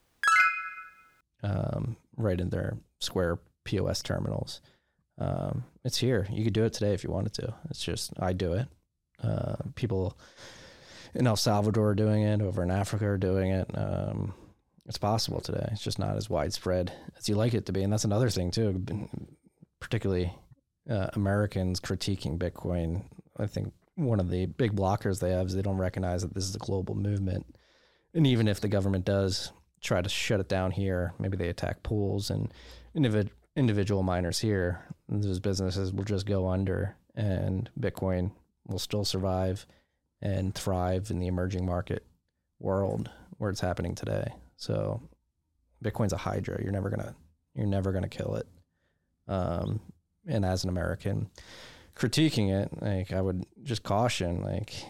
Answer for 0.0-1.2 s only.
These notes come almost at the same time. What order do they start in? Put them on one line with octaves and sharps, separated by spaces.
G#6 E6 F#6 C7 D#7